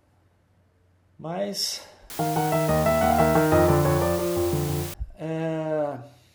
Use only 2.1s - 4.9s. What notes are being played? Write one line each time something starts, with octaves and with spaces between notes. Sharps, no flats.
D#3 F5
D#3 F#5
D#3 E5
D#2 D#5
D#2 E5
D#2 F#5
F5
D#3 E5
D#3
F2 D#5
D3 D5
F2 C#5
F3 D5
F3 D5
F2
D3
F2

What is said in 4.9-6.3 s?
é,